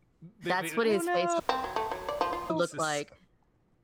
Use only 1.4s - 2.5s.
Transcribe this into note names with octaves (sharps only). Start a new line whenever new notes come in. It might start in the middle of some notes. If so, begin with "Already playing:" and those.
C4
F#3
A3
F#3
D5
F3
F4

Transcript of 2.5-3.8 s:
would look like.